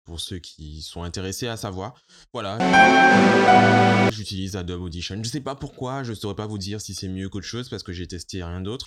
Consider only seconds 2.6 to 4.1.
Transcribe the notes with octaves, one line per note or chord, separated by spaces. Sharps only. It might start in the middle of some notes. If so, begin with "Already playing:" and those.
Already playing: F#3 A3 C4 F#5
G5
A2 G3 B3
F#5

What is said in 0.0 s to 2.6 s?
pour ceux qui sont intéressés à savoir. Voilà,